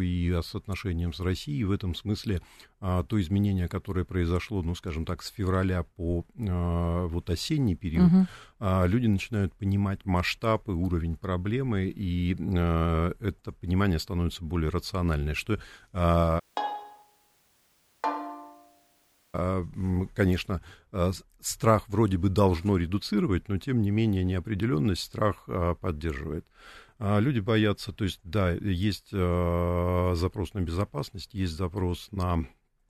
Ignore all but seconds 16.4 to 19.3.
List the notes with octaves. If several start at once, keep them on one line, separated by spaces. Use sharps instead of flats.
G#4
D4 F4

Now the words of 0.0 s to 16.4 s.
и с отношением с Россией. В этом смысле а, то изменение, которое произошло, ну, скажем так, с февраля по а, вот осенний период, угу. люди начинают понимать масштаб и уровень проблемы, и это понимание становится более рациональное, что,